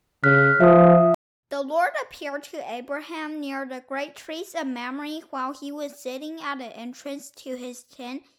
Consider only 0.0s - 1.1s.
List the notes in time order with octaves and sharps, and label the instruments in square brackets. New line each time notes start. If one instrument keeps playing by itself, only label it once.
[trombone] C#3 [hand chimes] F6 F#6 B6
[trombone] F3 [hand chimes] E5 D#6